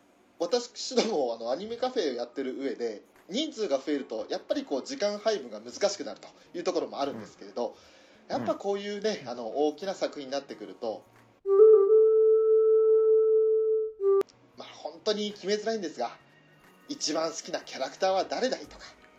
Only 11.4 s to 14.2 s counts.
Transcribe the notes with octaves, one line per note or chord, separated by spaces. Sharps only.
G4
A4
G4
A4
G4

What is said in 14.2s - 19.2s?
まあ本当に決めづらいんですが、一番好きなキャラクターは誰だいとか、